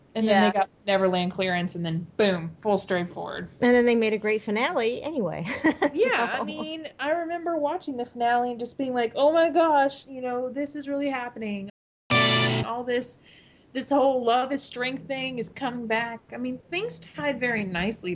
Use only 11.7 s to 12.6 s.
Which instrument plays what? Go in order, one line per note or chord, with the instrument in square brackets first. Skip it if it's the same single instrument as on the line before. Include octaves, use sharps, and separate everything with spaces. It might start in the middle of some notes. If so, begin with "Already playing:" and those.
[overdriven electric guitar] B2 A3 [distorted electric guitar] D5